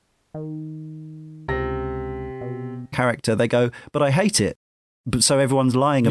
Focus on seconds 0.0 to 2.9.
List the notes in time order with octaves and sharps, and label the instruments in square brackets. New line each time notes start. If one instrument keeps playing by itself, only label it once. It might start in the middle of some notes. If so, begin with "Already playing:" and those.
[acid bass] D#3
[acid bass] C#2 [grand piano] C3 A#6
[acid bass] B2